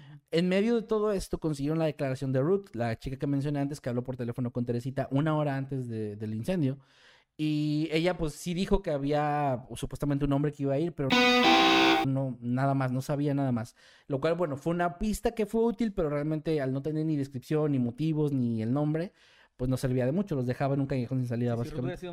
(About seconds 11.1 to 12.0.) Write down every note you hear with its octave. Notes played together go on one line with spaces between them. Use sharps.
B3
E4 G4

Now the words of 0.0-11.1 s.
En medio de todo esto consiguieron la declaración de Ruth, la chica que mencioné antes, que habló por teléfono con Teresita una hora antes de- del incendio. Y ella pues sí dijo que había supuestamente un hombre que iba a ir, pero